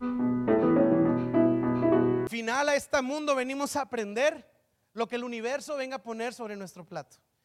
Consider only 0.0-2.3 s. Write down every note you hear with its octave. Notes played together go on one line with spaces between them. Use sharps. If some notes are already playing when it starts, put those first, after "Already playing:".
Already playing: B3
B2
A2 A3
E3 B3
A2 C#4
E3
B2
B2 E4
B2
E4
B2 F#4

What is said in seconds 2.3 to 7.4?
final a este mundo venimos a aprender lo que el universo venga a poner sobre nuestro plato.